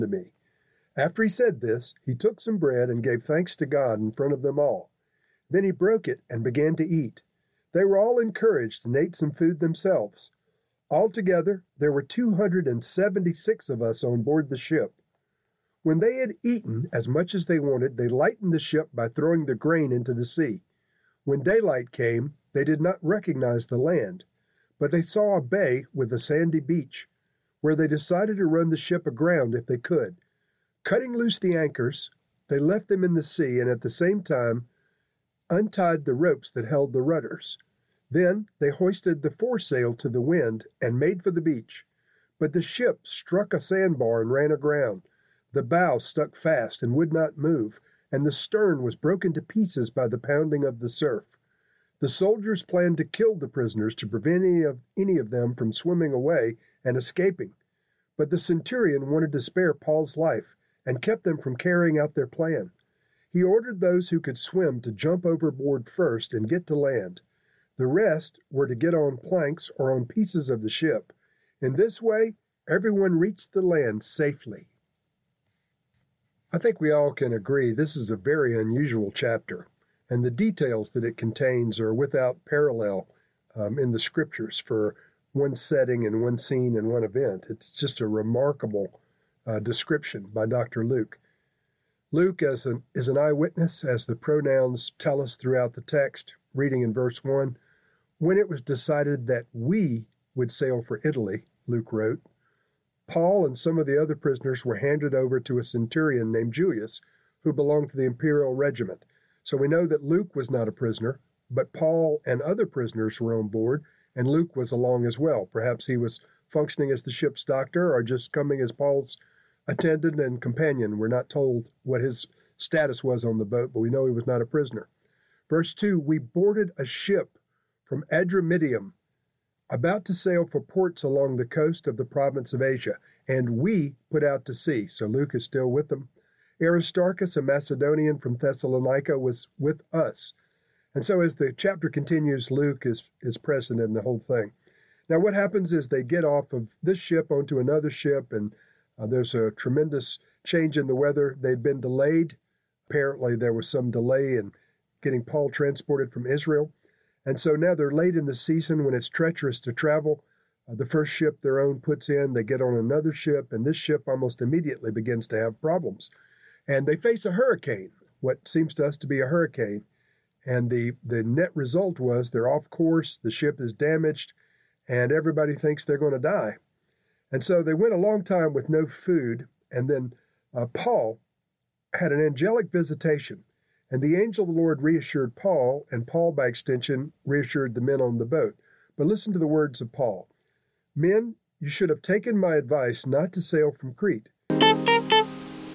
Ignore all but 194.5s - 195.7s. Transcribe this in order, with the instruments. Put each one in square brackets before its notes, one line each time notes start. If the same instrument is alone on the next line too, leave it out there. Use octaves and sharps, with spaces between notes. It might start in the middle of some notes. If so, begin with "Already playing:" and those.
Already playing: [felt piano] D#3 G3 C4 D#4 G#4
[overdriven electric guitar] A4
A#4
A4